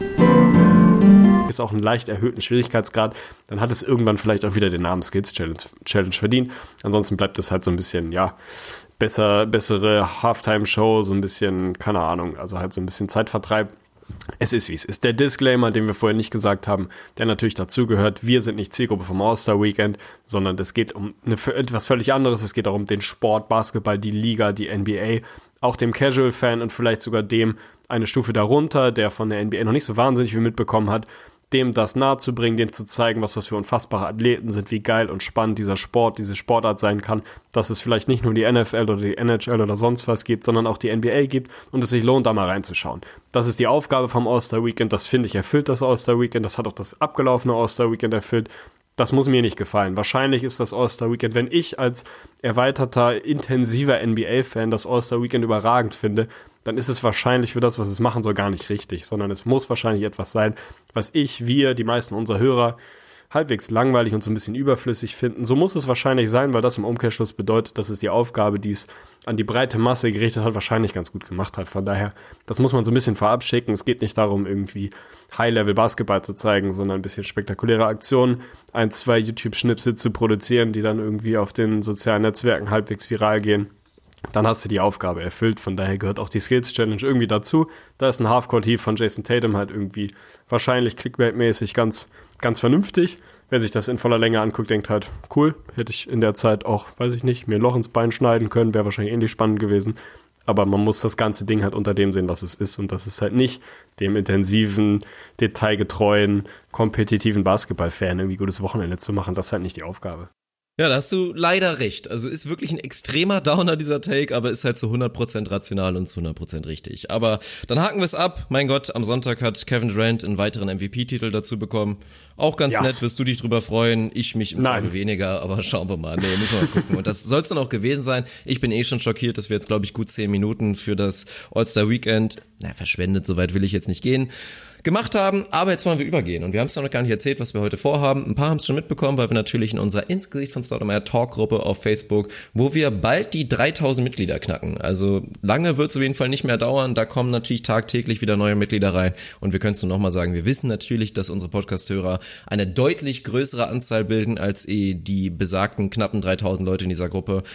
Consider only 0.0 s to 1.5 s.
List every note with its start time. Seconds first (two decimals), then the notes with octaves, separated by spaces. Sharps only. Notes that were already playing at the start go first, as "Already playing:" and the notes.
0.01 G4
0.18 D3 F3 A#3 C4 A4 B4
0.54 D3 F3 G3 A3 C#4
1.01 G3 A#3
1.24 F4